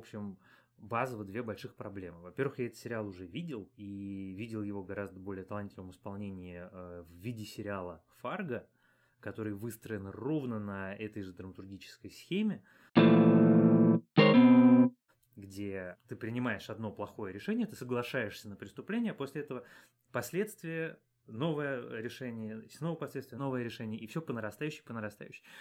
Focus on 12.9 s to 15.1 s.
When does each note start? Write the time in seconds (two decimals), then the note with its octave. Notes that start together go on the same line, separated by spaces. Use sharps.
12.97 A#2 E3 F3 A3
14.18 D#3 G#3 A#4 C5 C#5
14.34 B2 B3 C4